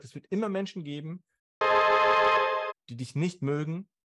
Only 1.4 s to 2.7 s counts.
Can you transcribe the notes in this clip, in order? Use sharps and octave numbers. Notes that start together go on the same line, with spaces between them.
G#4 A4 C5 D#5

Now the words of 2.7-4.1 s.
die dich nicht mögen,